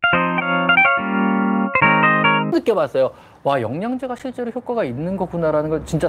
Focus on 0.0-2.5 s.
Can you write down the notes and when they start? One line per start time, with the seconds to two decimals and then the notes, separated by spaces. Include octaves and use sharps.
0.04 F5
0.13 F3 C4 D#4 C5 D#5
0.38 G5
0.41 C#5 F5
0.69 F5
0.77 G5
0.85 C#5 F5
0.97 G3 A#3 C#4 F4
1.75 C5
1.81 D#3 G#3 C4 A#4 C#5
2.03 C5 D#5
2.24 A#4 C#5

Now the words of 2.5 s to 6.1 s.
느껴봤어요. 와, 영양제가 실제로 효과가 있는 거구나라는 걸 진짜